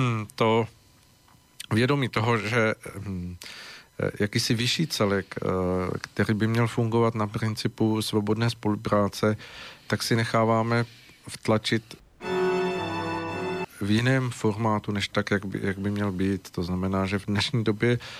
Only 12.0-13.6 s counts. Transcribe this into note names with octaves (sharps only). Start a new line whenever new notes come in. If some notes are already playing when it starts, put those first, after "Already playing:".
F2 C#3 F#3 A5
G2 E3
F2 C#3 F#3 A5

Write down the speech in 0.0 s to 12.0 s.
to vědomí toho, že hm, jakýsi vyšší celek, eh, který by měl fungovat na principu svobodné spolupráce, tak si necháváme vtlačit